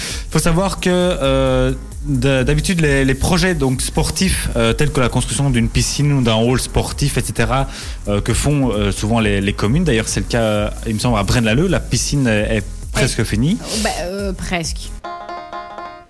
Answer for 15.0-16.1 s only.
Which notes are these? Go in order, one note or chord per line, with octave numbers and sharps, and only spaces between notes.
G#3 F4
G#3
F4
D#4
G#3 F4
G#3
F4
D#4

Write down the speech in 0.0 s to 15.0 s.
Il faut savoir que euh, d'habitude les, les projets donc sportifs euh, tels que la construction d'une piscine ou d'un hall sportif, etc., que font souvent les, les communes. D'ailleurs, c'est le cas, il me semble, à Braine-l'Alleud. La piscine est est presque finie. Bah, presque.